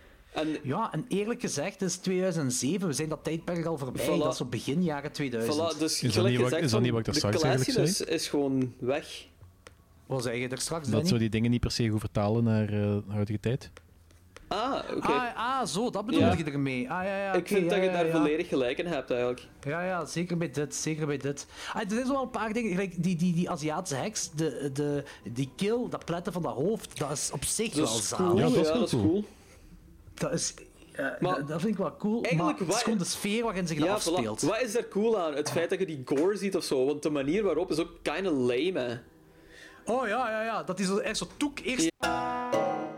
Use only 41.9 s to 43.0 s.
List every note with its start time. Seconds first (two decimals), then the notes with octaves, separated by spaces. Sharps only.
42.03 C2 B3 E4 F5 G#5
42.53 D#3 F3 A3 D#4 C#5